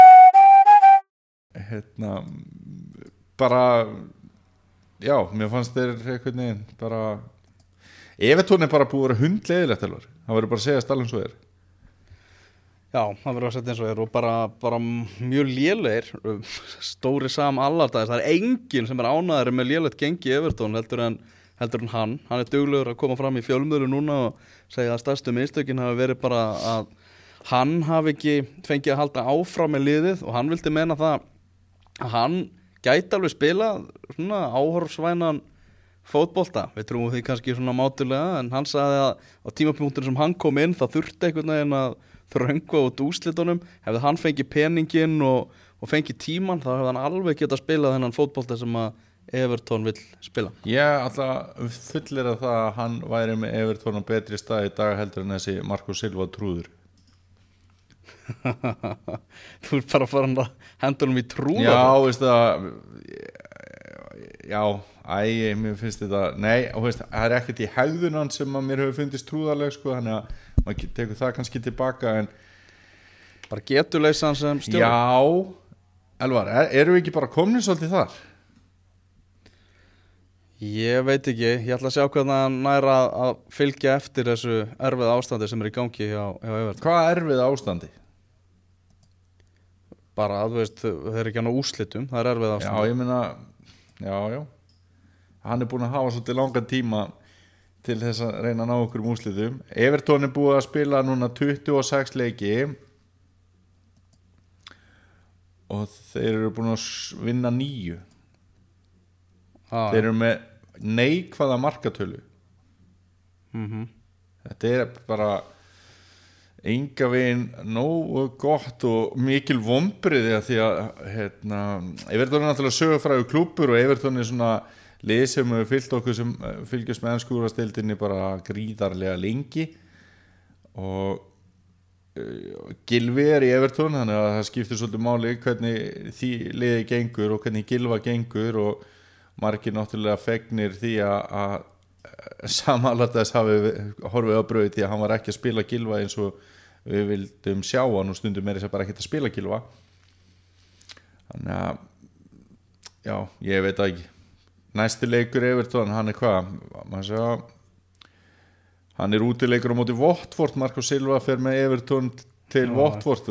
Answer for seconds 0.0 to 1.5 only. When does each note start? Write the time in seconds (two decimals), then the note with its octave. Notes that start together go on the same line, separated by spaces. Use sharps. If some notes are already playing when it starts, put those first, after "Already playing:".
Already playing: F#5
0.34 G5
0.66 G#5
0.81 G5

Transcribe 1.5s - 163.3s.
hérna bara já, mér fannst þeir eitthvað neginn bara Evertón er bara búið að vera hundleðilegt alveg það verður bara að segja stallum svo er. Já, það verður að setja eins og er og bara, bara mjög lélegir stóri sam allardagis, það er enginn sem er ánæður með lélegt gengi í Everton heldur en, heldur en hann, hann er duglegur að koma fram í fjölmölu núna og segja að stærstu mistökin hafi verið bara að hann hafi ekki fengið að halda áfram með liðið og hann vildi menna það að hann gæti alveg spila svona áhorfsvænan fótbolta, við trúum því kannski svona mátulega en hann sagði að á tímapunktur sem hann kom inn það þurfti einhvern veginn að þröngva út úslitunum, hefði hann fengið peningin og, og fengið tíman þá hefði hann alveg getað spilað þennan fótbolta sem að Everton vill spila. Ég alltaf fullir að það að hann væri með Evertón á betri stað í dag heldur en þessi Marko Silva trúður þú er bara farin að henda honum í trúða Já, veist það Já, æ, mér finnst þetta Nei, veist, það er ekkert í hegðunan sem að mér hefur fundist trúðarleg sko, þannig að maður tekur það kannski tilbaka en bara geturleysan sem stjórn já Elvar, er, erum við ekki bara komin svolítið þar? Ég veit ekki, ég ætla að sjá hvernig hann næra að, fylgja eftir þessu erfið ástandi sem er í gangi hjá, hjá Everton Hvað er við ástandi? Bara, þú veist, þau eru ekki hann á úslitum það er erfið Já, ástand. ég meina Já, já. Hann er búin að hafa svolítið langan tíma til þess að reyna að ná okkur um úslitum Evertón er búið að spila núna 26 leiki. Og þeir eru búin að vinna nýju ah, þeir eru með neikvæða markatölu. Mm þetta er bara enga veginn nógu gott og mikil vombriði því að hérna, Evertón er náttúrulega sögufræðu klúpur og Evertón er svona lið sem hefur fyllt okkur sem eh, fylgjast með ennskúrastildinni bara gríðarlega lengi. Og uh, Gilvi er í Evertón þannig að það skiptir svolítið máli hvernig því liði gengur og hvernig Gilva gengur og margir náttúrulega fegnir því að, að samanlættaðis hafi horfið á bröði því að hann var ekki að spila Gilva eins og við vildum sjá hann og stundum er þess að bara ekki að spila Gilva. Þannig að já, ég veit ekki. Næsti leikur Evertón, hann er hvað? Maður sjá hann er útileikur á móti Votvort Marko Silva fer með Evertón til Já. Votvort